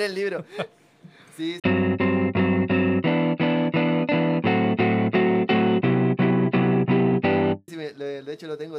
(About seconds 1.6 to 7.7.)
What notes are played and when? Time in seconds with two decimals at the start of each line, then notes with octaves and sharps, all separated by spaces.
1.65 G2 F#3 C4
2.00 G2 F#3 C4
2.35 G2 F#3 C4
2.69 G2 F#3 C4
3.04 E3 B3 D4
3.40 E3 B3 D4
3.74 E3 B3 D4
4.09 E3 B3 D4
4.44 A2 F#3 A3 C4 F#4
4.79 A2 F#3 A3 C4 F#4
5.13 A2 F#3 A3 C4 F#4
5.49 A2 F#3 A3 C4 F#4
5.83 C3 F#3 B3 E4 G4
6.19 C3 F#3 B3 E4 G4
6.53 C3 F#3 B3 E4 G4
6.88 C3 F#3 B3 E4 G4
7.23 G2 E3 B3 D4 G4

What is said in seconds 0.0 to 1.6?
el libro. Sí,